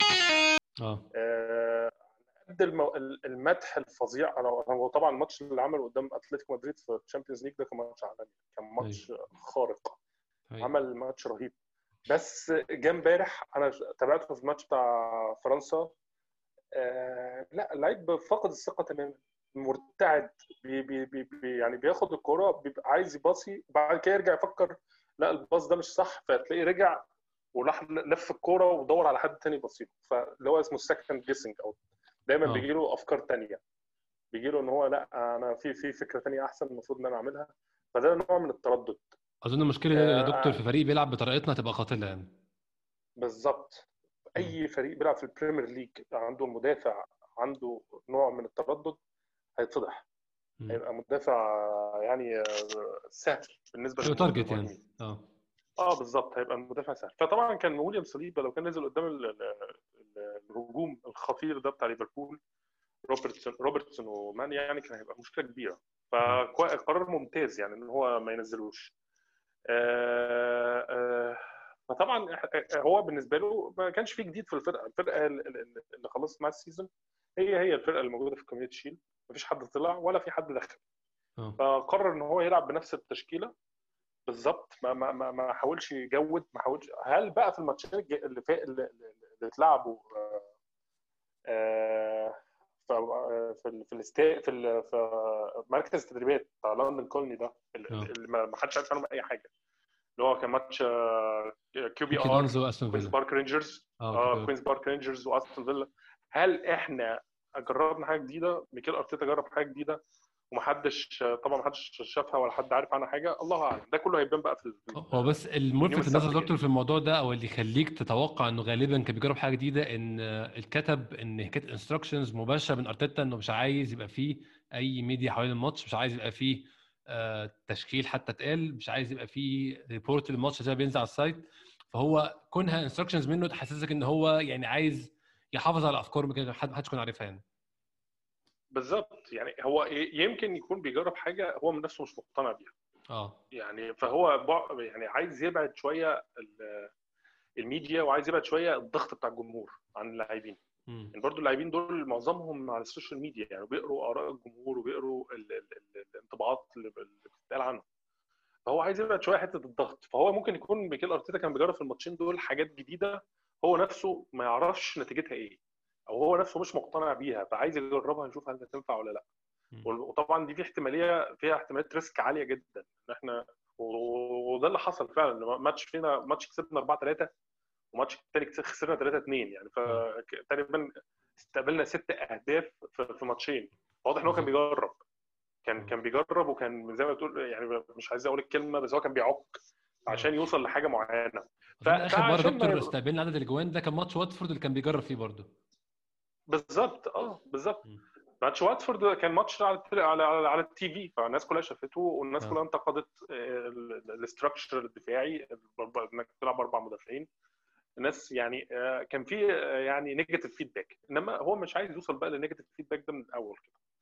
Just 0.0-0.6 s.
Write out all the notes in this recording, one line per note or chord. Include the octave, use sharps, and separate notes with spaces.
G#4
F#4
F4
D#4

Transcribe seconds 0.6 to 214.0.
آه آه، قد. المدح الفظيع أنا هو طبعا الماتش اللي عمله قدام أتلتيكو مدريد في ال Champions League ده كان ماتش عالمي كان ماتش خارق حقيقي. عمل ماتش رهيب بس جه امبارح أنا تابعته في الماتش بتاع فرنسا. آه لا اللعيب فقد الثقة تماما. مرتعد بي بي بي يعني بياخد الكرة بيبقى عايز يباصي وبعد كده يرجع يفكر لا ال pass ده مش صح. فتلاقيه رجع وراح لف الكوره ودور على حد تاني يباصيله فاللي هو اسمه ال second guessing أو دايما آه. بيجي له أفكار تانية. بيجي له إن هو لا أنا في في فكرة تانية أحسن المفروض إن أنا أعملها. فده نوع من التردد. أظن المشكلة يا آه. دكتور في فريق بيلعب بطريقتنا تبقى قاتلة يعني. بالظبط. أي فريق بيلعب في ال Premier League عنده المدافع عنده نوع من التردد هيتفضح. هيبقى مدافع يعني آه، سهل بالنسبة هيبقى target. يعني. آه. آه بالظبط هيبقى المدافع سهل. فطبعا كان ويليام صليبا لو كان نزل قدام ال- ال- ال- الهجوم الخطير ده بتاع ليفربول روبرتسون روبرتسون ومان يعني كان هيبقى مشكلة كبيرة. فقرار ممتاز يعني إن هو ما ينزلوش. فطبعا هو بالنسبة له ما كانش في جديد في الفرقة. الفرقة ال- ال- اللي خلصت مع ال season هي هي الفرقة اللي موجوده في ال Community Shield مفيش حد طلع ولا في حد دخل. آه. فقرر إن هو يلعب بنفس التشكيلة. بالظبط. ما ما ما ما حاولش يجرب ما حاولش. هل بقى في الماتشين اللي. اللي, اتلعبوا آه، آه، آه، في في الاستا في في مركز التدريبات بتاع لندن كولني ده آه. اللي ما حدش عارف عنهم أي حاجة. اللي هو كان ماتش آه، QPR كوينز بارك رينجرز. آه كده. كوينز بارك رينجرز وأستون فيلا. هل إحنا جربنا حاجة جديدة؟ ميكيل أرتيتا جرب حاجة جديدة؟ ومحدش طبعا محدش شافها ولا حد عارف عنها حاجة. الله أعلم. ده كله هيبان بقى في هو بس الملفت النظر. دكتور في الموضوع ده أو اللي يخليك تتوقع إنه غالبا كان بيجرب حاجة جديدة إن الكتب إن كانت instructions مباشرة من أرتيتا إنه مش عايز يبقى فيه أي ميديا حوالين الماتش مش عايز يبقى فيه آه، تشكيل حتى اتقال مش عايز يبقى فيه report للماتش زي بينزل على ال site. فهو كونها instructions منه تحسسك إن هو يعني عايز يحافظ على افكار ما حد ما حدش يكون عارفها يعني. بالظبط. يعني هو يمكن يكون بيجرب حاجة هو من نفسه مش مقتنع بيها. آه. يعني فهو بع- يعني عايز يبعد شوية ال- الميديا وعايز يبعد شوية الضغط بتاع الجمهور عن اللاعبين. يعني برضو اللاعبين دول معظمهم على ال social media. يعني بيقروا آراء الجمهور وبيقروا ال ال ال الانطباعات اللي اللي بتتقال عنه فهو عايز يبعد شوية حتة الضغط. فهو ممكن يكون ميكيل ارتيتا كان بيجرب في الماتشين دول حاجات جديدة. هو نفسه ما يعرفش نتيجتها إيه. أو هو نفسه مش مقتنع بيها فعايز يجربها يشوف هل هتنفع ولا لأ. وطبعا دي في احتمالية فيها احتمالية risk عالية جدا. إن إحنا وده اللي حصل فعلا ماتش فينا ماتش كسبنا 4 3 وماتش التاني كسب- خسرنا 3 2 يعني. فتقريبا استقبلنا ست أهداف في ماتشين. واضح إن هو كان بيجرب. كان كان بيجرب وكان زي ما بتقول يعني مش عايز أقول الكلمة بس هو كان بيعك عشان يوصل لحاجة معينة. ف- أظن آخر مرة دكتور استقبلنا عدد الأجوان ده كان ماتش واتفورد اللي كان بيجرب فيه برضه. بالظبط آه بالظبط. ماتش واتفورد كان ماتش على على على, على ال TV فالناس كلها شافته والناس آه. كلها انتقدت ال structure الدفاعي إنك تلعب أربع مدافعين. الناس يعني آه، كان في آه، يعني negative feedback إنما هو مش عايز يوصل بقى لل negative feedback ده من الأول كده.